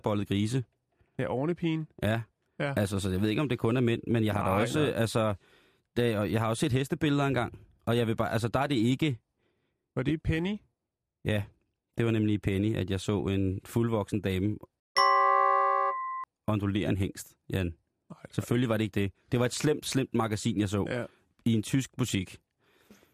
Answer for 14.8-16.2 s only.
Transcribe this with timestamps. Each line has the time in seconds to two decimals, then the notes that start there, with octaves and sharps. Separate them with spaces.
14.97 G4 C#5 C6 B6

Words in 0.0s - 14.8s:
bollede grise. Ja, ornepigen. Ja. Ja. Altså, så jeg ved ikke, om det kun er mænd, men jeg har da Nej, også, nej. altså, og jeg har også set hestebilleder engang, og jeg vil bare, altså, der er det ikke, Var det Penny? ja, det var nemlig i Penny, at jeg så en fuldvoksen dame